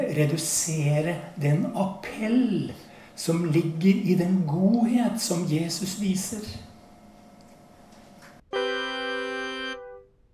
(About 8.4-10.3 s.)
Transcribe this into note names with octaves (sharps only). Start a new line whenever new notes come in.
C4 G4 B4 G6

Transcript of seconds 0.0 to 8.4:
redusere den appell som ligger i den godhet som Jesus viser.